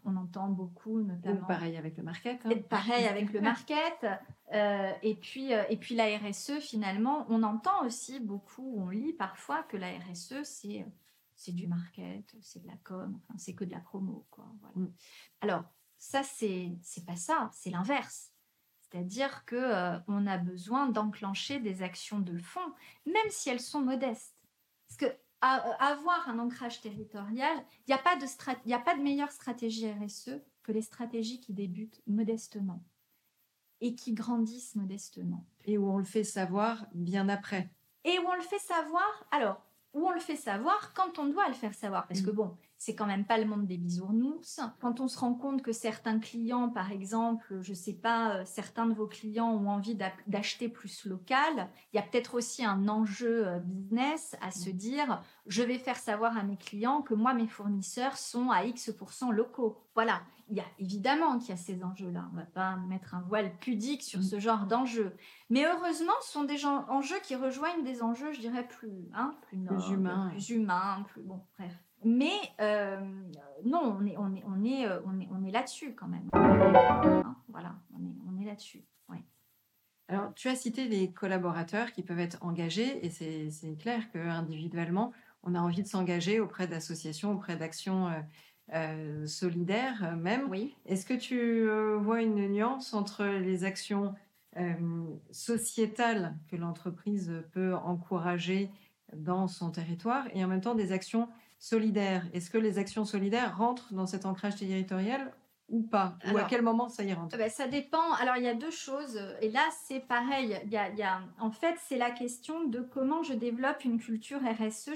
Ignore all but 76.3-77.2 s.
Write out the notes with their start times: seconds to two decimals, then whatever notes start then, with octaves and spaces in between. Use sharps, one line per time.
76.33 F1 E2 G#2 F3 G4 D#6
76.44 G2 F#3 G3 A3
76.60 F3 G3 C#5
76.74 B4 C5 F#5 A5
76.89 F1 D6
77.03 F#3 C#4 D#4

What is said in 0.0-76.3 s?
On entend beaucoup, notamment. pareil avec le market. Hein. Pareil avec le market. Euh, et puis, euh, et puis la RSE, finalement, on entend aussi beaucoup, on lit parfois que la RSE, c'est c'est du market, c'est de la com, enfin, c'est que de la promo, quoi. Mm. Alors ça, c'est c'est pas ça, c'est l'inverse. C'est-à-dire que euh, on a besoin d'enclencher des actions de fond, même si elles sont modestes. Parce que avoir un ancrage territorial, il n'y a, pas de a pas de meilleure stratégie RSE que les stratégies qui débutent modestement et qui grandissent modestement. Et où on le fait savoir bien après. Et où on le fait savoir, alors, où on le fait savoir quand on doit le faire savoir. Parce que mm. bon, c'est quand même pas le monde des bisounours. Quand on se rend compte que certains clients, par exemple, je sais pas, euh, certains de vos clients ont envie d'acheter plus local, il y a peut-être aussi un enjeu euh, business à se dire, je vais faire savoir à mes clients que moi, mes fournisseurs sont à X% locaux. Voilà. Il y a évidemment qu'il y a ces enjeux-là. On va pas mettre un voile pudique sur ce genre d'enjeux. Mais heureusement, ce sont des enjeux qui rejoignent des enjeux, je dirais, plus, hein, plus, humains. Plus humains, plus, bon, bref. Mais euh, non, on est, on est, on est, euh, on est, on est là-dessus quand même.